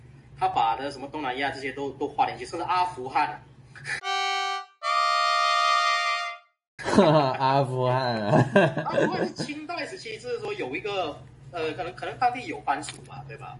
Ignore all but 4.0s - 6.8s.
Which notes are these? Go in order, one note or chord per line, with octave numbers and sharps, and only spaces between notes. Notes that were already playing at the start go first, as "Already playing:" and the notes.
G4 F#5
D#5 F5 D6